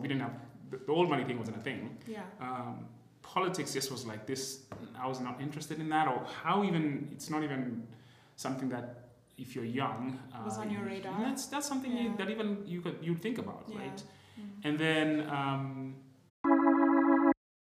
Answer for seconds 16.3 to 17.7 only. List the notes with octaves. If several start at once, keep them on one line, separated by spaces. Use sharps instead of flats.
C#4 E4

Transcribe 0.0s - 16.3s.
we didn't have the, the old money thing wasn't a thing Yeah. um, politics just was like this i was not interested in that or how even it's not even something that if you're young uh, Was on your radar? that's that's something you, that even you could you'd think about Yeah. right and then um,